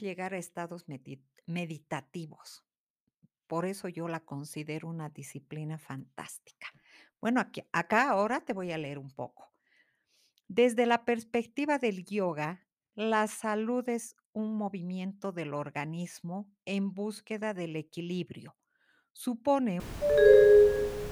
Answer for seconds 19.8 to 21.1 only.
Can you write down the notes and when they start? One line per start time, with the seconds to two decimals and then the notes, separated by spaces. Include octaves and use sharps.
20.02 D5
20.10 A4
20.18 G#4
20.25 C5
20.33 G#4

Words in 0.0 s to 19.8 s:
llegar a estados meditativos. Por eso yo la considero una disciplina fantástica. Bueno, aquí, acá ahora te voy a leer un poco. Desde la perspectiva del yoga, la salud es un movimiento del organismo en búsqueda del equilibrio supone